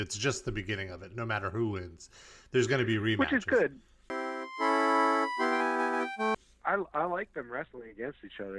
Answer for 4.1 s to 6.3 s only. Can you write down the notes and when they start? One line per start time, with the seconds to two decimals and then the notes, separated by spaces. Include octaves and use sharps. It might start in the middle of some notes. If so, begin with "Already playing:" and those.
Already playing: C4 E4 G4 C6
4.59 C#4 E4 A4 B5
5.39 B3 E4 G4 C6
5.52 G5
5.59 G#5
5.79 G#5
5.92 G#5
5.99 G5
6.19 A3 G5